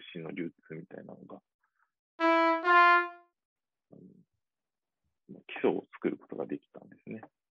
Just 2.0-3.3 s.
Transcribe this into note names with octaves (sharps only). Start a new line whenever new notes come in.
E4
F4